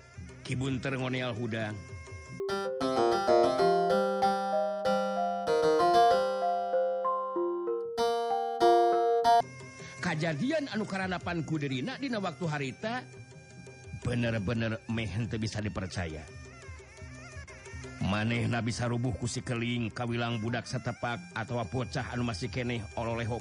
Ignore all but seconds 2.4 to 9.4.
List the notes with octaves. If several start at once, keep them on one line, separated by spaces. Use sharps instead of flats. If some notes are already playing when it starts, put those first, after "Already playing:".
Already playing: G4
G3
C5
C3
A#2 G5
G3
A#2 D#5
C3
F3 G4
G3 C5
G3 G5
D#5
G3 C5
F5
D#3 C5
D#3
F3 C6
A#3
G3 C5
F5
C5
C6
F4
A#4
A#3 A#5
G5
A#3 F4
A#4
A#3 A#5